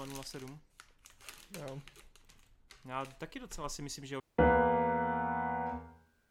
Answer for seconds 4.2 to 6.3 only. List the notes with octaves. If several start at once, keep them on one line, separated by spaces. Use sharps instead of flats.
E2 A#3 B4